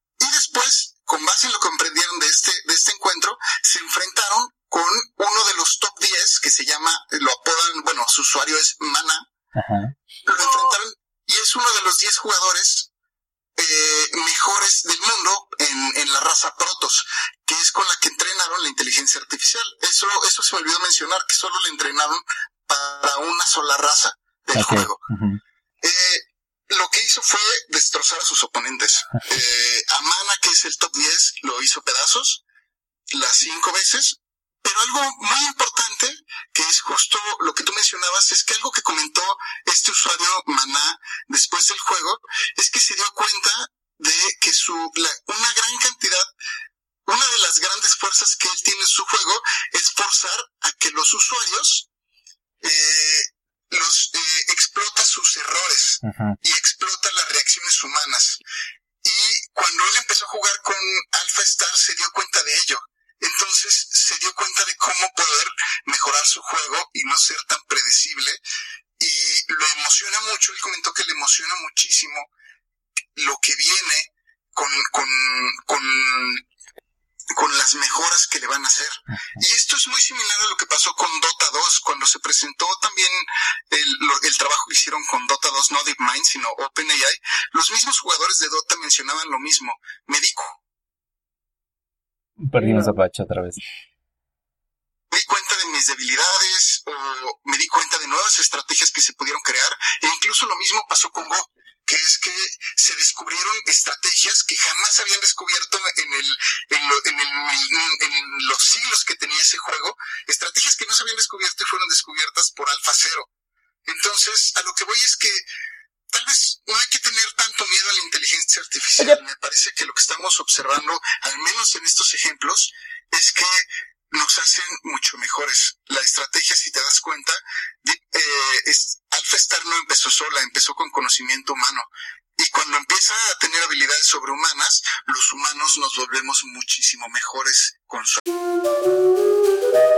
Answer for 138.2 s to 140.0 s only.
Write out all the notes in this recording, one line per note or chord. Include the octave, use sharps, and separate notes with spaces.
F4
D5
F#4
G#4
G4
B4
D#5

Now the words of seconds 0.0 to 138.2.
y después, con base en lo que comprendieron de este, de este encuentro, se enfrentaron con uno de los top 10 que se llama, lo apodan, bueno, su usuario es Mana, Ajá. lo enfrentaron y es uno de los 10 jugadores eh, mejores del mundo en, en la raza Protoss, que es con la que entrenaron la inteligencia artificial. Eso, eso se me olvidó mencionar, que solo le entrenaron para una sola raza del juego. Eh, lo que hizo fue destrozar a sus oponentes. Eh, a Mana, que es el top 10, lo hizo pedazos las cinco veces. Pero algo muy importante, que es justo lo que tú mencionabas, es que algo que comentó este usuario Maná después del juego, es que se dio cuenta de que su, la- una gran cantidad, una de las grandes fuerzas que él tiene en su juego es forzar a que los usuarios eh, los eh, explota sus errores y explota las reacciones humanas. Y cuando él empezó a jugar con Alpha Star se dio cuenta de ello. Entonces se dio cuenta de cómo poder mejorar su juego y no ser tan predecible. Y lo emociona mucho, él comentó que le emociona muchísimo lo que viene con, con, con, con las mejoras que le van a hacer. Y esto es muy similar a lo que pasó con Dota 2, cuando se presentó también el, lo- el trabajo que hicieron con Dota 2, no DeepMind, sino OpenAI. Los mismos jugadores de Dota mencionaban lo mismo. Me di, Perdimos a Pacho otra vez. me di cuenta de mis debilidades, o me di cuenta de nuevas estrategias que se pudieron crear, e incluso lo mismo pasó con Go, que es que se descubrieron estrategias que jamás habían descubierto en el, en, lo- en el- en los siglos que tenía ese juego, estrategias que no se habían descubierto y fueron descubiertas por Alpha Cero. Entonces, a lo que voy es que tal vez no hay que tener tanto miedo a la inteligencia artificial. Me parece que lo que estamos observando, al menos en estos ejemplos, es que nos hacen mucho mejores. La estrategia, si te das cuenta, eh, es, Alpha Star no empezó sola, empezó con conocimiento humano. Y cuando empieza a tener habilidades sobrehumanas, los humanos nos volvemos muchísimo mejores con su